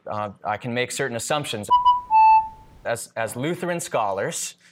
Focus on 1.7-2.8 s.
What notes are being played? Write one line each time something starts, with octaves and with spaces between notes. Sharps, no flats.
B5
B5
A5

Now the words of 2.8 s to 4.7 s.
As, as Lutheran scholars,